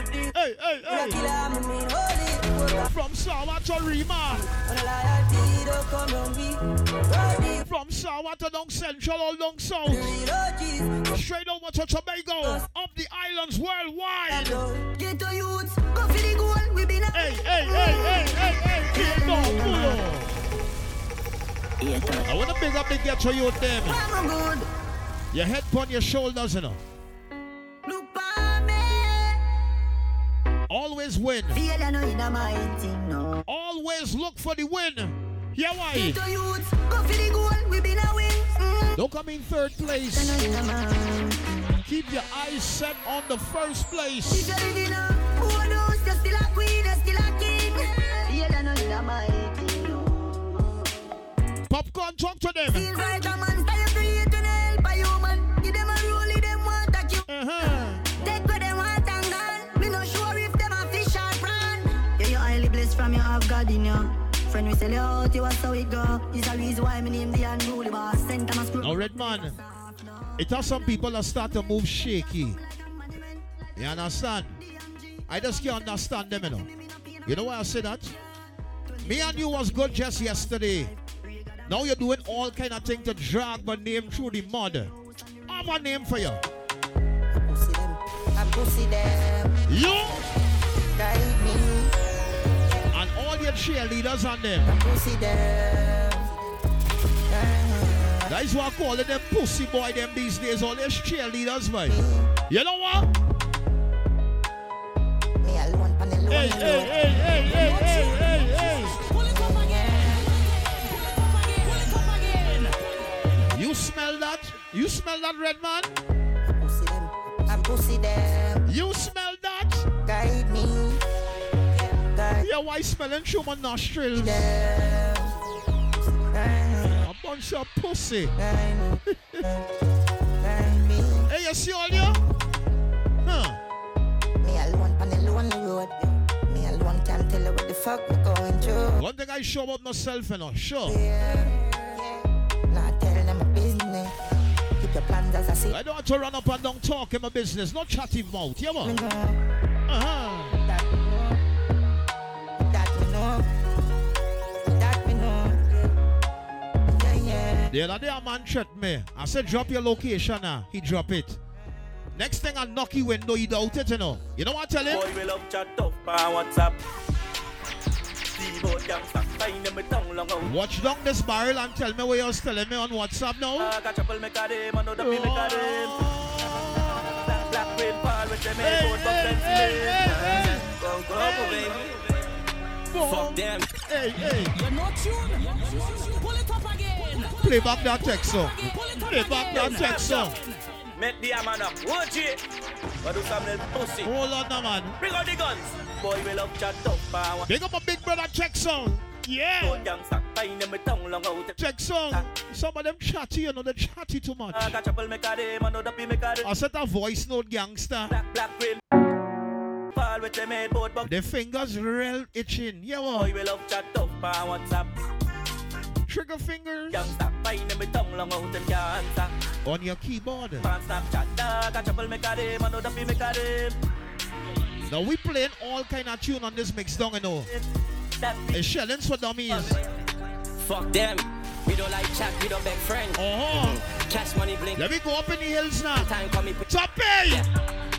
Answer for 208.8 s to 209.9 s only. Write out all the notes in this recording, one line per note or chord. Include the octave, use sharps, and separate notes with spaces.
A#2 F#3 C#4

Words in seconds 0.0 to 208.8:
deep Hey, hey, I hey. kill I'm a mean holy From Sawa to Rima. When a loyalty don't oh, come round me Roll deep From Sawa to down Central oh, or down the South. Straight over to Tobago. Up the islands worldwide. Get to youths Go for the goal We been a Hey, hey, hey, hey, hey, hey. Keep on, pull on. I want to big up the ghetto youth them. I'm a good Your head on your shoulders, you know. Look for me Always win. Feel I know in my thing no Always look for the win. Yeah, why? to youths Go for the goal We been a win mm. Don't come in third place. Keep your eyes set on the first place. You're living up, who knows, you're still a queen, you're still a king. Yeah, I know you're my thing. Popcorn, talk to them. Feels like a monster, you create to help a human. Give them a rule, if them want that you. Uh-huh. Take what them want and gone. Me not sure if them a fish or prawn. Yeah, you're highly blessed from your have God in you. Friend, we sell you out, you are so it go. It's a reason why me name the unruly boss. Send them a screw. Now, man, it has some people that start to move shaky. You understand? I just can't understand them, you know. You know why I say that? Me and you was good just yesterday. Now you're doing all kind of thing to drag my name through the mud. I have a name for you. Pussy them. I pussy them. You Guide me. and all your cheerleaders on them. Pussy them. That is what I call them pussy boy them these days. All these cheerleaders, man. You know what? Me alone, pan alone. Hey, hey, hey, hey, hey, hey, hey, hey. You smell that? You smell that, red man? Pussy them. I pussy them. You smell that? Guide me. Guide Yeah, why smelling through my nostrils? them. A bunch of pussy. Guide me. Guide me. Hey, you see all you? Fuck we going through. One thing I show up myself, you know. Sure. Yeah. Not tell them business. Keep your plans as I see. I don't want to run up and down talking my business. Not chatty mouth. Yeah, Me man. Uh-huh. that me know. That me know. That me know. Yeah, yeah. The other day a man threatened me. I said, drop your location now. He drop it. Next thing I knock you window, he doubt it, you know. You know what I tell him? Boy, we love chat tough on WhatsApp. Watch down this barrel and tell me what you're telling me on WhatsApp now. I got trouble make a dem, I know the me make a dem. Black, black rain fall with them Hey, airport hey, bumping hey, hey, me. Go, go, baby. Fuck them. Hey, hey. You're not tuned. Pull it up again. Play back that text song. Play back that text song. Make the man up. Watch it. But do some little pussy. Hold on man. Bring out the guns. Boy, we love chat up. Want Big up my big brother check song. Yeah. to gangsta. Find them me tongue long out. Check. Some of them chatty, you know, they chatty too much. I got trouble make a dem, I know the me make a dem. Set a voice note gangster. Black, black rain